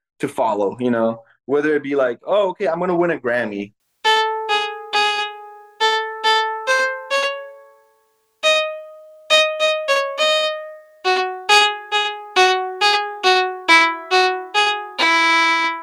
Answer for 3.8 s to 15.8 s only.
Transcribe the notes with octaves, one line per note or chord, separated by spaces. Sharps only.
A4
G#4
G#4
A4
A4
C5
C#5
D#5
D#5
D#5
C#5
D#5
F#4
G#4
G#4
F#4
G#4
F#4
E4
F#4
G#4
E4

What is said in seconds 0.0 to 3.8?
to follow. You know, whether it be like, oh, okay, I'm gonna win a Grammy.